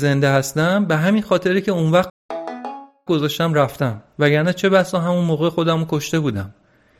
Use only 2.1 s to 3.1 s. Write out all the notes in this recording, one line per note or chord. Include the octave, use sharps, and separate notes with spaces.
E3
B3
C#4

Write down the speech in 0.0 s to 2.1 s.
زنده هستم به همین خاطره که اون وقت